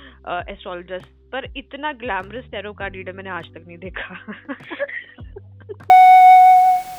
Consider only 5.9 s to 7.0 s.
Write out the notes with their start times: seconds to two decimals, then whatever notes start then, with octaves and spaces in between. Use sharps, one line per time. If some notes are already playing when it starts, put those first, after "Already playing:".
Already playing: F#5